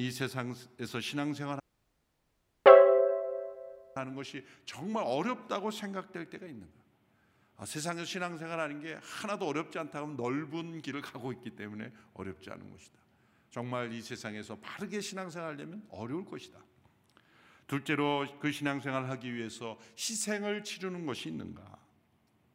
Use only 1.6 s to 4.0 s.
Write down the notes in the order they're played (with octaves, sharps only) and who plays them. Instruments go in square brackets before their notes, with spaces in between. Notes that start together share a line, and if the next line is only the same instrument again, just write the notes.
[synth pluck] G4 C5 C#5 E5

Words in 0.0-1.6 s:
이 세상에서 신앙생활